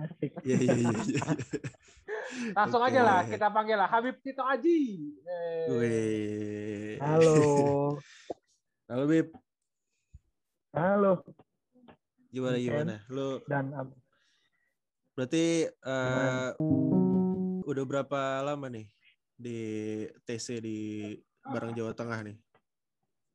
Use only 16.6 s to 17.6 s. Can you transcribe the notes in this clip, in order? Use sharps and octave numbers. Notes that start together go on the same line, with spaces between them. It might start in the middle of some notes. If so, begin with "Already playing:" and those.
Already playing: D#3
C3
F#3
F#3
F#3